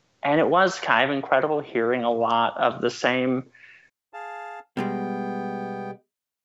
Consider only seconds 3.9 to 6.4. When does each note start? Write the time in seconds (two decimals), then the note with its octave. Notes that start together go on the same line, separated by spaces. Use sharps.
4.13 G#4 F5 A5
4.77 B2 G3 G#3 B3 G5